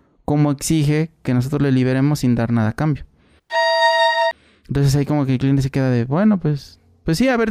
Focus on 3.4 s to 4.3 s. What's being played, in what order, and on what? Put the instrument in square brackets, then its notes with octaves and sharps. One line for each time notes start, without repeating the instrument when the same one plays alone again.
[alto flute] E5 [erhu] A#5